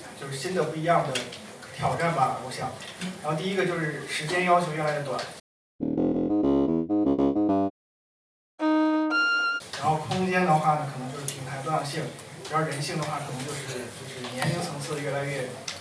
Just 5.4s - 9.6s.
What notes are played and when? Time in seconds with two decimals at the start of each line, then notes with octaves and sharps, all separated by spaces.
5.80 D#1
5.96 F1
6.14 F1
6.29 G#2
6.43 C#2
6.67 E2
6.89 G#2
7.05 C#2
7.18 C#2
7.35 G#2
7.49 G2
8.60 D#4
9.12 F6